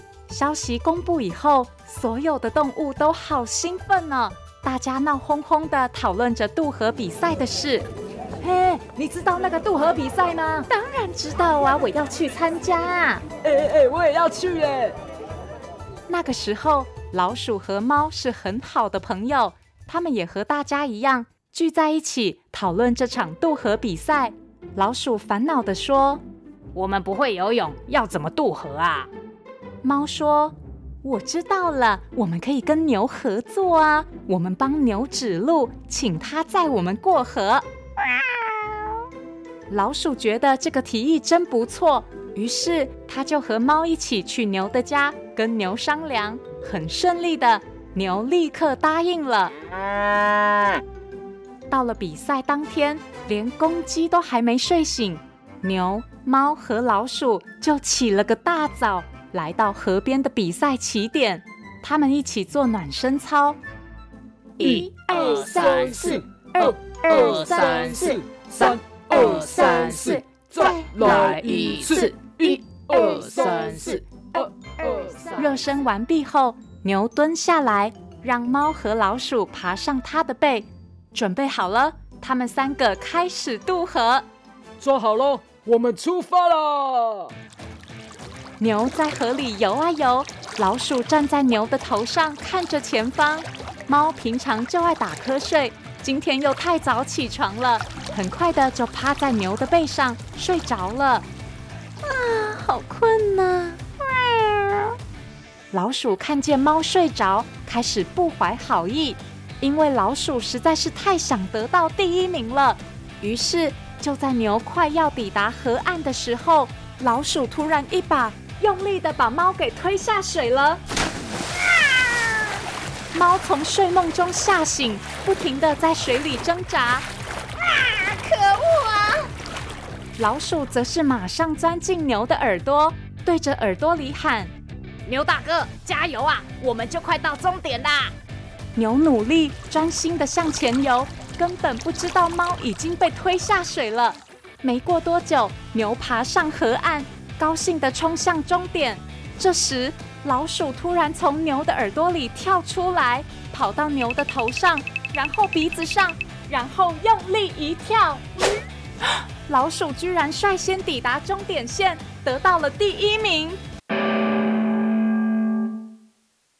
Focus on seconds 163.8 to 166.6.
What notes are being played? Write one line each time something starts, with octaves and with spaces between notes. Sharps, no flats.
A3 G4 C#5 D5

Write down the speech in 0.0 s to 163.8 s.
消息公布以后，所有的动物都好兴奋呢，大家闹哄哄的讨论着渡河比赛的事。嘿，你知道那个渡河比赛吗？当然知道啊，我要去参加。哎哎，我也要去耶。那个时候，老鼠和猫是很好的朋友，他们也和大家一样聚在一起讨论这场渡河比赛。老鼠烦恼地说。我们不会游泳，要怎么渡河啊？猫说：“我知道了，我们可以跟牛合作啊！我们帮牛指路，请它载我们过河。”老鼠觉得这个提议真不错，于是它就和猫一起去牛的家，跟牛商量。很顺利的，牛立刻答应了。到了比赛当天，连公鸡都还没睡醒。牛、猫和老鼠就起了个大早，来到河边的比赛起点。他们一起做暖身操，一二三四，二二三四，三二三四，再来一次，一二三四，二二三。热身完毕后，牛蹲下来，让猫和老鼠爬上它的背，准备好了，他们三个开始渡河。坐好喽。我们出发了！牛在河里游啊游，老鼠站在牛的头上看着前方。猫平常就爱打瞌睡，今天又太早起床了，很快的就趴在牛的背上睡着了。啊，好困呐！啊！老鼠看见猫睡着，开始不怀好意，因为老鼠实在是太想得到第一名了，于是。就在牛快要抵达河岸的时候，老鼠突然一把用力的把猫给推下水了。啊！猫从睡梦中吓醒，不停的在水里挣扎。啊！可恶啊！老鼠则是马上钻进牛的耳朵，对着耳朵里喊：“牛大哥，加油啊！我们就快到终点啦！”牛努力专心的向前游。根本不知道猫已经被推下水了。没过多久，牛爬上河岸，高兴地冲向终点。这时，老鼠突然从牛的耳朵里跳出来，跑到牛的头上，然后鼻子上，然后用力一跳，老鼠居然率先抵达终点线，得到了第一名。